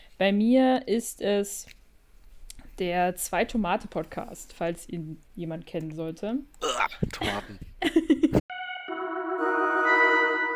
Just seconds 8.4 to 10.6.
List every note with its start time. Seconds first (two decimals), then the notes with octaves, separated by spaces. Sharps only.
8.50 F#5
8.88 E4 F#4
9.38 D#4 A#4 F#6
9.85 B5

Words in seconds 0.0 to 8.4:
Bei mir ist es der Zwei-Tomate-Podcast, falls ihn jemand kennen sollte. Tomaten.